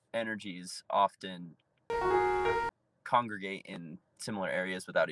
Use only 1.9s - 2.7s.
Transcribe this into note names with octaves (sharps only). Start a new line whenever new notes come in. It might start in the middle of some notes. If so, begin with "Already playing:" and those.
Already playing: A#4
F#4
G#4
A#4